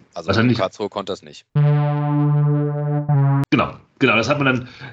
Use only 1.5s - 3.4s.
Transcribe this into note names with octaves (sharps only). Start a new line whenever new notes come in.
D3
D3
C#3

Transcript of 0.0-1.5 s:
Also was er nicht, Karlsruhe konnte das nicht.